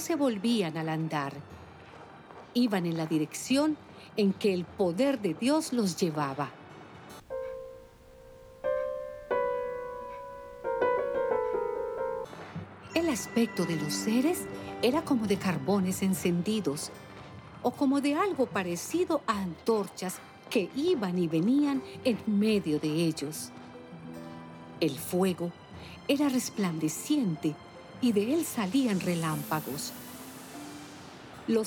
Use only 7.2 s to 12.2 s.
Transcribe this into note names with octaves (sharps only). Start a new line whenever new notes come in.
A#4 C5
C5 D5
B4 C#5
A#4 C5
B4 C#5
B4 C#5
A#4 C5
A4 B4
G#4 A#4
A#4 C5
A#4 C5